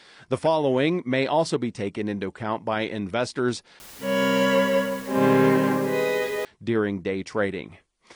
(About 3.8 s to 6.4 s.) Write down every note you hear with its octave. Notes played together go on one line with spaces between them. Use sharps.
C3 G3 A#4 C#5 B5
B2 D#3 G3 G#3 C4
G#4 B4 D#5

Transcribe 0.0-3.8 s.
The following may also be taken into account by investors